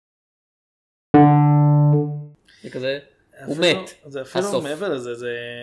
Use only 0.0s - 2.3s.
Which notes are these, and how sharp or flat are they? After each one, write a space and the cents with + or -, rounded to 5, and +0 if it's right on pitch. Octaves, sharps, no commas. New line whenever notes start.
D3 +5